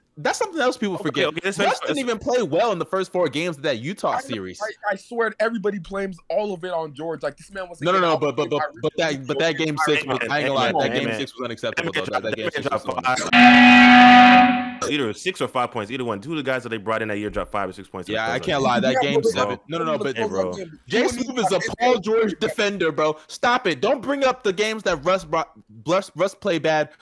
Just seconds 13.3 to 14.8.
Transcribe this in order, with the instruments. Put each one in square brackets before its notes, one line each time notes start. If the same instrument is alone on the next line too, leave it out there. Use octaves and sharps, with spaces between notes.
[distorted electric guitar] G3 C#4 [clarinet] B3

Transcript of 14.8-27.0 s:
five, either six or five points. Either one. Two of the guys that they brought in that year dropped five or six points. Yeah, I can't lie. That Yeah, game but- seven. No, no, no. But Hey, bro. Jay Smooth is a Paul George defender, bro. Stop it. Don't bring up the games that Russ brought, Russ, Russ played bad.